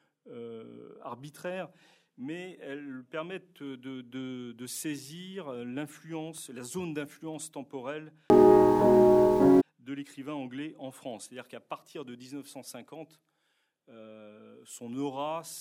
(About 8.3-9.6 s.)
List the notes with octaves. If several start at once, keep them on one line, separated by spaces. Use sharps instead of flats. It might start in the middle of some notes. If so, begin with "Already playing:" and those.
Already playing: B2 G#3 D#4 G#4
B2 G#3 D#4 G#4
C#3 F#3 C#4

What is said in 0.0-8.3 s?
euh, arbitraires, mais elles permettent de, saisir l'influence, la zone d'influence temporelle